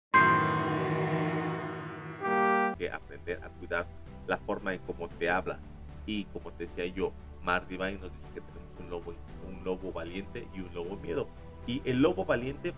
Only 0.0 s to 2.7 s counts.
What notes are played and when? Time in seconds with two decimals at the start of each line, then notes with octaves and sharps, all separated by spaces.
0.14 F#2 A2 D#3 E3 F#4 C6 G6 C7
2.23 G3 A#3 G4